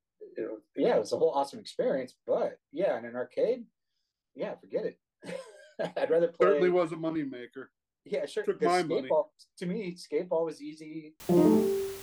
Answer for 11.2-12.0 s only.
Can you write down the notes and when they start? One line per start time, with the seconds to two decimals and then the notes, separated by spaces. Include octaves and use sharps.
11.29 F3
11.37 D#4
11.45 A3
11.53 G4